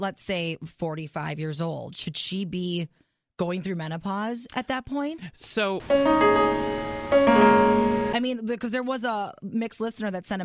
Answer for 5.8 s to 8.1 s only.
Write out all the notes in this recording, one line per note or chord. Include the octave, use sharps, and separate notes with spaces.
C#4
D#4
G#4
G#4
C#4
A#3
G#3
A#3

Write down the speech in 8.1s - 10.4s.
i mean because there was a mixed listener that sent a